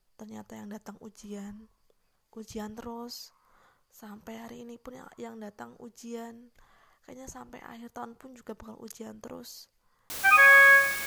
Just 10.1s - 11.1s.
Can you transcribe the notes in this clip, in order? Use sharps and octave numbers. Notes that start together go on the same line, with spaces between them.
G5
D#6
C#5